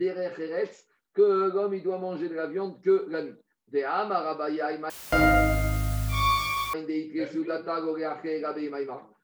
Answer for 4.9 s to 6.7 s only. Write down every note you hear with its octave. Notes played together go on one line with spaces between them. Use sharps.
G#1 D#4 F5
C#6 D6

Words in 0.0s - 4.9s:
que l'homme il doit manger de la viande que la nuit. De